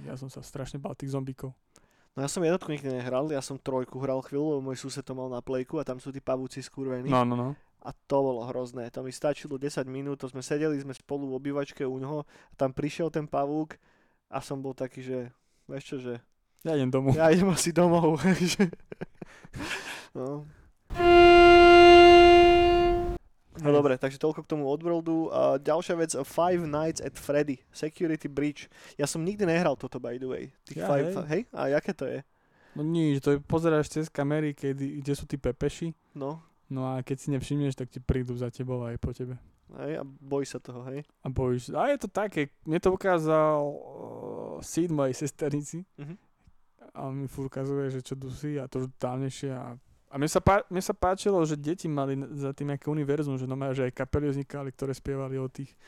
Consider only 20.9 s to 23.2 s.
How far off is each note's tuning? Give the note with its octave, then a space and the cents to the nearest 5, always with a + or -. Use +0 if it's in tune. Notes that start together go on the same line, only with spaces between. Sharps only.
F4 -5